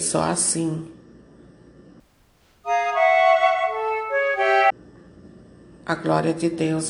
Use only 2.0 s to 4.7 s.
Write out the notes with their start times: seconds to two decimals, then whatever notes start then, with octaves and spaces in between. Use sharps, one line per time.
2.65 G#4 F5 A#5 D#6
2.94 E5 F#5 C#6
3.66 A4
4.09 G#4 C#5
4.37 G4 C#5 E5 G5